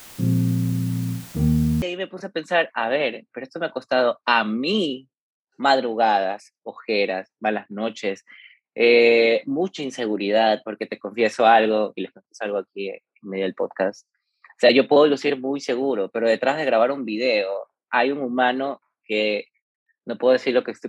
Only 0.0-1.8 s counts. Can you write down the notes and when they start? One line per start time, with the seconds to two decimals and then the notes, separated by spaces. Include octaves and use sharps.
0.18 A#2 F3 G#3 C4
1.35 D#2 D#3 A#3